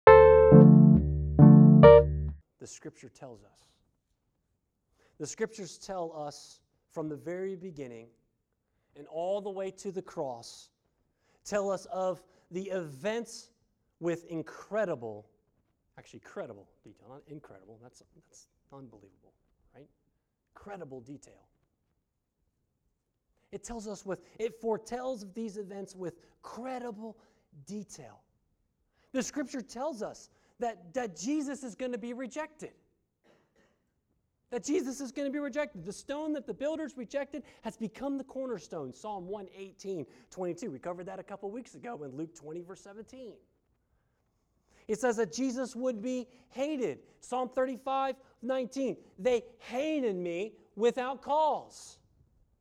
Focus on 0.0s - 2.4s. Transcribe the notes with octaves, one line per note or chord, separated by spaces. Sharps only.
D2 A4 C5
D3 F3 A3
D2
D3 F3 A3
D2 A#4 D5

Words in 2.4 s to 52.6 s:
the Scripture tells us. The Scriptures tell us from the very beginning and all the way to the cross tell us of the events with incredible, actually credible detail, not incredible, that's, that's unbelievable, right? Credible detail. It tells us with, it foretells of these events with credible detail. The scripture tells us that, that Jesus is going to be rejected. That Jesus is going to be rejected. The stone that the builders rejected has become the cornerstone. Psalm 118, 22. We covered that a couple weeks ago in Luke 20, verse 17. It says that Jesus would be hated. Psalm 35, 19. They hated me without cause.